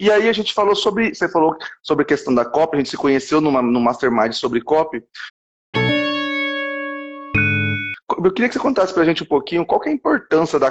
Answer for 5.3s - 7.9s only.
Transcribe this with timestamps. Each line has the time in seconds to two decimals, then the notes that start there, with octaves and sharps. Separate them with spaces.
5.75 B1 A4 C#5
5.89 D4
7.35 G#2 D3 F#6 C#7 D#7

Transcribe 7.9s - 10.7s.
Eu queria que você contasse para a gente um pouquinho qual é a importância da